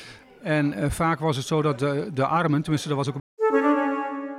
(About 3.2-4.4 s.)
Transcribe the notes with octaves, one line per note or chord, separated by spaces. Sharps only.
A4
C#4
D4
C#4